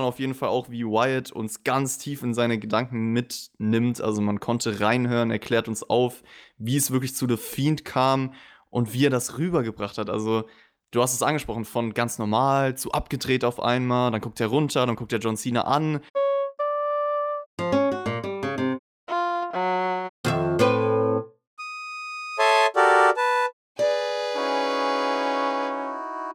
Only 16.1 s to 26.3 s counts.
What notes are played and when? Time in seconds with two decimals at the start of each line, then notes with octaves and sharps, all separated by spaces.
16.15 C#5
16.60 D5
17.59 F3
17.72 C#4
17.92 F#4
18.06 A#2
18.24 G3
18.43 C#3
18.58 C3
19.08 F4
19.53 F#3
20.25 F2 D#3 E5
20.59 A2 C4 B4
21.58 D#6
22.39 A4 C#5 E5 A5 C6 D#6
22.76 F#4 G4 A4 A#4 D5
23.17 B4 A5
23.79 G#4 B4 D5
24.36 C#4 D#4 E4 F#4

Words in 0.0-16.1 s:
auf jeden Fall auch, wie Wyatt uns ganz tief in seine Gedanken mitnimmt. Also man konnte reinhören, erklärt uns auf, wie es wirklich zu The Fiend kam und wie er das rübergebracht hat. Also du hast es angesprochen, von ganz normal zu abgedreht auf einmal, dann guckt er runter, dann guckt er John Cena an,